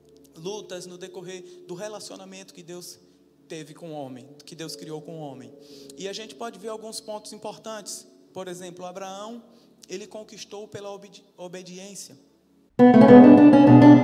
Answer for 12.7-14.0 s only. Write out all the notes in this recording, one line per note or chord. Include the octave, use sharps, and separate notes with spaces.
B3
A3
C#4
G#2 G#3 B3
D4
D4
C#4
B2 G#3 D4
D4